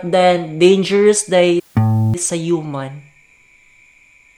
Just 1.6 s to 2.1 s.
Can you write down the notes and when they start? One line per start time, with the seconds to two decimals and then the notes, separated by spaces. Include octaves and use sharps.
1.77 A2